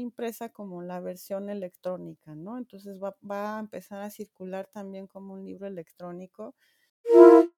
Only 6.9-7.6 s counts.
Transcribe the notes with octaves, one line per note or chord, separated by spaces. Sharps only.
E4 F4 A#4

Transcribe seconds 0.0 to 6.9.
impresa como la versión electrónica, ¿no? Entonces va, va, a empezar a circular también como un libro electrónico.